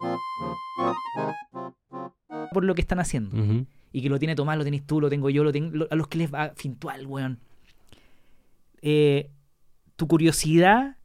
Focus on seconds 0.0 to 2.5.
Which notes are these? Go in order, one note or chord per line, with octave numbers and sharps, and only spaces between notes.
A#2 F3 C4 F4 C6
D#2 C#3 F3
A#2 F#3 C4 F4 C#6
D#6
A#5
C6
A#5
C3 D#3 G#3 D#4 G#5
G#5
C3 F#3 C4 F4
C#3 F#3 C4 F4
D#3 A#3 D#4 F#5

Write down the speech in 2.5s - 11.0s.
por lo que están haciendo. Y que lo tiene Tomás, lo tenés tú, lo tengo yo, lo tengo, a los que les va fintual, weón. Eh, tu curiosidad